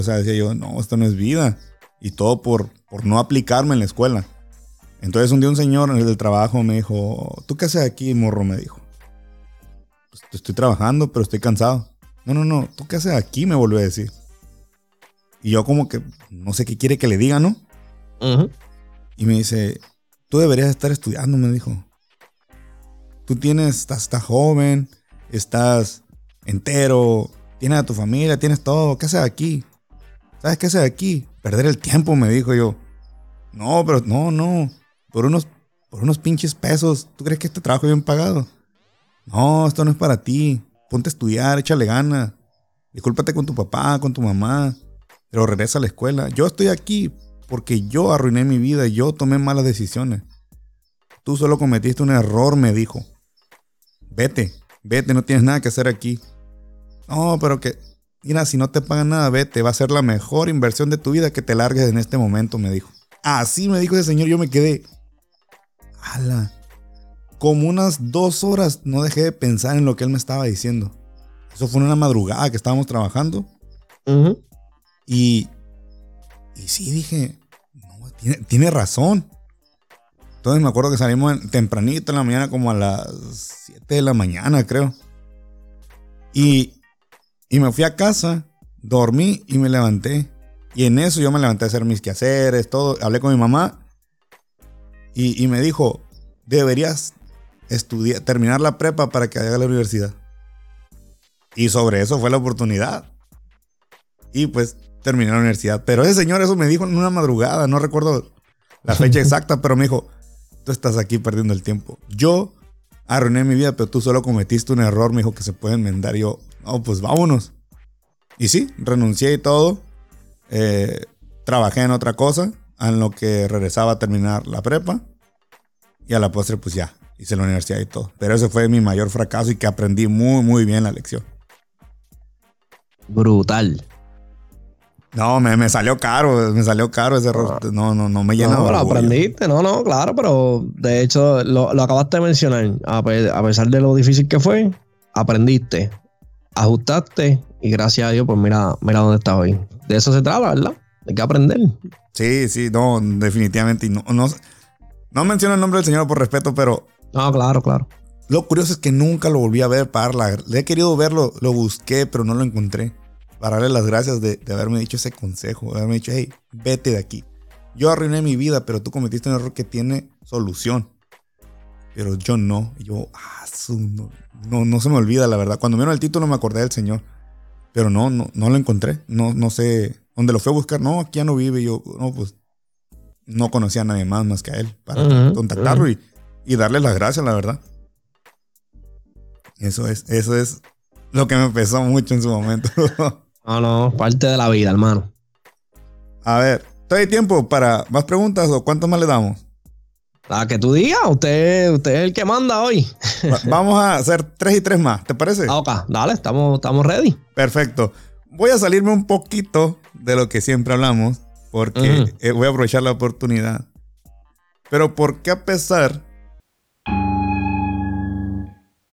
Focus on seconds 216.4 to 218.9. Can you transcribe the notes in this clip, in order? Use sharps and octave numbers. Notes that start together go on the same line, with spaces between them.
D2 G2 D3 G#5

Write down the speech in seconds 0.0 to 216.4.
O sea, decía yo, no, esto no es vida. Y todo por, por no aplicarme en la escuela. Entonces un día un señor en el trabajo me dijo, ¿tú qué haces aquí, morro? Me dijo. Pues, estoy trabajando, pero estoy cansado. No, no, no, ¿tú qué haces aquí? Me volvió a decir. Y yo como que no sé qué quiere que le diga, ¿no? Y me dice, tú deberías estar estudiando, me dijo. Tú tienes, estás, estás joven, estás entero, tienes a tu familia, tienes todo. ¿Qué haces aquí? ¿Sabes qué haces aquí? Perder el tiempo, me dijo yo. No, pero no, no por unos, por unos pinches pesos. ¿Tú crees que este trabajo es bien pagado? No, esto no es para ti. Ponte a estudiar, échale gana. Discúlpate con tu papá, con tu mamá. Pero regresa a la escuela. Yo estoy aquí porque yo arruiné mi vida. Yo tomé malas decisiones. Tú solo cometiste un error, me dijo. Vete, vete, no tienes nada que hacer aquí. No, pero que, mira, si no te pagan nada, vete. Va a ser la mejor inversión de tu vida que te largues en este momento, me dijo. Así me dijo ese señor, yo me quedé. Como unas dos horas no dejé de pensar en lo que él me estaba diciendo. Eso fue una madrugada que estábamos trabajando. Y, y sí dije, tiene, razón. Entonces me acuerdo que salimos tempranito en la mañana, como a las 7 de la mañana, creo. Y, y me fui a casa, dormí y me levanté. Y en eso yo me levanté a hacer mis quehaceres, todo. Hablé con mi mamá y, me dijo, deberías estudiar, terminar la prepa para que haga la universidad. Y sobre eso fue la oportunidad. Y pues terminé la universidad. Pero ese señor eso me dijo en una madrugada, no recuerdo la fecha exacta, pero me dijo, tú estás aquí perdiendo el tiempo. Yo arruiné mi vida, pero tú solo cometiste un error, me dijo que se puede enmendar. Yo, no, pues vámonos. Y sí, renuncié y todo. Eh, trabajé en otra cosa en lo que regresaba a terminar la prepa. Y a la postre, pues ya, hice la universidad y todo. Pero ese fue mi mayor fracaso y que aprendí muy, muy bien la lección. Brutal. No, me, salió caro, me salió caro ese error. Ah. No, no, no me llenó. No, lo aprendiste, no, no, claro, pero de hecho lo, acabaste de mencionar. A, pesar de lo difícil que fue, aprendiste, ajustaste y gracias a Dios, pues mira, mira dónde estás hoy. De eso se trata, ¿verdad? Hay que aprender. Sí, sí, no, definitivamente. No, no, no menciono el nombre del señor por respeto, pero. No, claro, claro. Lo curioso es que nunca lo volví a ver para Le he querido verlo, lo busqué, pero no lo encontré. Para darle las gracias de, haberme dicho ese consejo, de haberme dicho, hey, vete de aquí. Yo arruiné mi vida, pero tú cometiste un error que tiene solución. Pero yo no. Yo, ah, no, no, no se me olvida, la verdad. Cuando vieron el título me acordé del señor. Pero no, no, no lo encontré. No, no sé donde lo fue a buscar, no, aquí ya no vive. Yo, no, pues no conocía a nadie más más que a él para contactarlo y, y, darle las gracias, la verdad. Eso es, eso es lo que me pesó mucho en su momento. no, no, parte de la vida, hermano. A ver, ¿hay tiempo para más preguntas o cuántas más le damos? La que tú digas, usted, usted es el que manda hoy. vamos a hacer tres y tres más, ¿te parece? Ah, ok, dale, estamos, estamos ready. Perfecto. Voy a salirme un poquito de lo que siempre hablamos, porque eh, voy a aprovechar la oportunidad. Pero ¿por qué a pesar